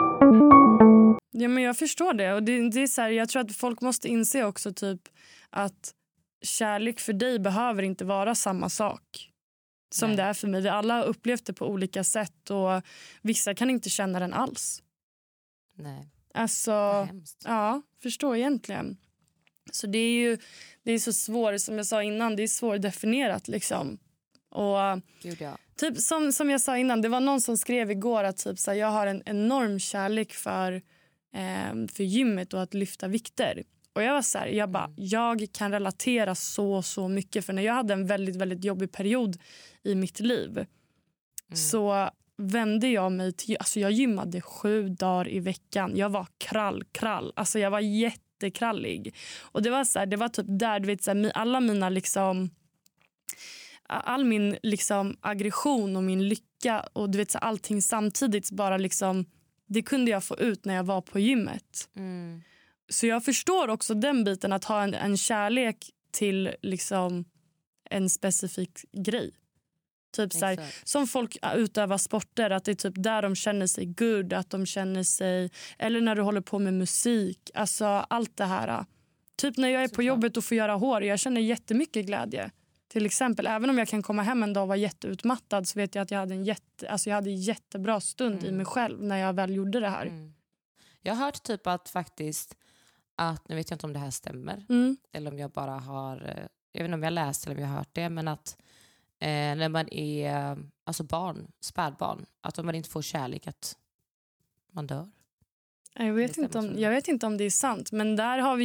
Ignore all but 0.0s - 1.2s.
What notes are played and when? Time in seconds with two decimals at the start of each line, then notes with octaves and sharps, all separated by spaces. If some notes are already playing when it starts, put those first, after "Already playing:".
Already playing: D6
0.21 C#4
0.31 A3
0.40 D4
0.51 C#4 C#6
0.66 A3
0.80 A3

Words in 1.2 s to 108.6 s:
Ja, men jag förstår det. Och det, det är så här, jag tror att folk måste inse också typ att kärlek för dig behöver inte vara samma sak som Nej. det är för mig. Vi alla har upplevt det på olika sätt och vissa kan inte känna den alls. Nej, Alltså. Ja, förstår egentligen. Så det är ju det är så svårt, som jag sa innan, det är svårdefinierat liksom. Och Gud ja. typ som, som jag sa innan, det var någon som skrev igår att typ, så här, jag har en enorm kärlek för, eh, för gymmet och att lyfta vikter. Och jag var så här, jag bara, jag kan relatera så, så mycket. För när jag hade en väldigt, väldigt jobbig period i mitt liv så vände jag mig till, alltså jag gymmade sju dagar i veckan. Jag var krall, krall. Alltså jag var jättekrallig. Och det var så här, det var typ där, du vet, så här, alla mina liksom all min liksom aggression och min lycka och du vet så allting samtidigt bara liksom det kunde jag få ut när jag var på gymmet. Mm. Så jag förstår också den biten att ha en, en kärlek till liksom en specifik grej. Typ så här, som folk utövar sporter, att det är typ där de känner sig good, att de känner sig... Eller när du håller på med musik, alltså allt det här. Typ när jag är på jobbet och får göra hår, jag känner jättemycket glädje. Till exempel, även om jag kan komma hem en dag och vara jätteutmattad så vet jag att jag hade en jätte, alltså jag hade en jättebra stund i mig själv när jag väl gjorde det här. Mm. Jag har hört typ att faktiskt, att, nu vet jag inte om det här stämmer, Mm. eller om jag bara har, eh, jag vet inte om jag läst eller om jag har hört det, men att eh, när man är alltså barn, spädbarn, att om man inte får kärlek att man dör. Jag vet, inte om, jag vet inte om det är sant, men där har vi